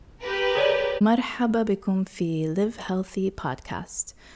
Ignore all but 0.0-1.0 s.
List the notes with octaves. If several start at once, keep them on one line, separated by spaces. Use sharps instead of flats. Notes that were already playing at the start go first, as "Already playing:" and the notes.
G4 A#4 B4
G#4 C#5 D5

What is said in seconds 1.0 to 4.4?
مرحبا بكم في Live Healthy Podcast.